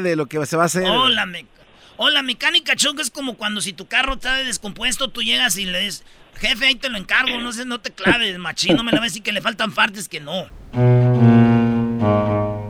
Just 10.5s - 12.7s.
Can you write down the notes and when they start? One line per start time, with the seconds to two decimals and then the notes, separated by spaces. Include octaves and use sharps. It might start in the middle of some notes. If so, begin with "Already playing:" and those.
10.74 B2
11.16 A#2
12.00 G#2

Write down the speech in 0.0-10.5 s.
de lo que se va a hacer? Oh, la, me- oh, la mecánica, Choco, es como cuando si tu carro está descompuesto, tú llegas y le dices, jefe, ahí te lo encargo, no sé, no te claves, machín, no me la ves y que le faltan partes que no.